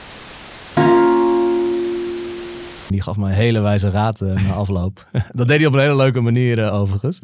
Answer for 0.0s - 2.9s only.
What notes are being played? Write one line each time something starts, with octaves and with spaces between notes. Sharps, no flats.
A#3 C#4 F4